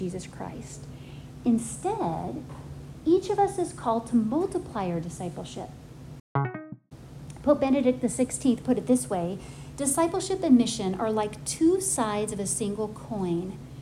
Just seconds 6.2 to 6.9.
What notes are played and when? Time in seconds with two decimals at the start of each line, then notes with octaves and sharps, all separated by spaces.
6.35 C#3
6.45 F#4
6.54 D#4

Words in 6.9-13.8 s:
Pope Benedict XVI put it this way Discipleship and mission are like two sides of a single coin.